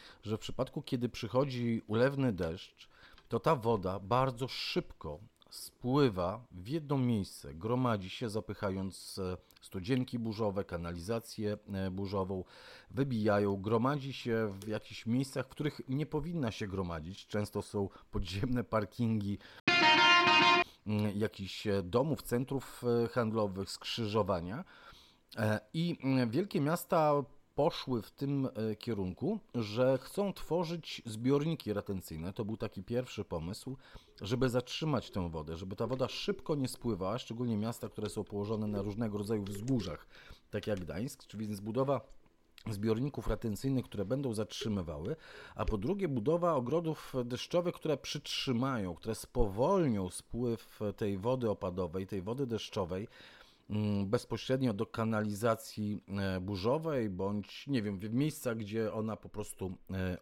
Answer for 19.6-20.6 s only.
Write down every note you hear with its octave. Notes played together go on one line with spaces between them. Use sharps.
F4
D#4
F4
D#4
F4